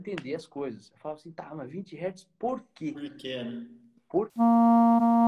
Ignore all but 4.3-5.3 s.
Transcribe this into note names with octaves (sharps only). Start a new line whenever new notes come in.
A#3
A#3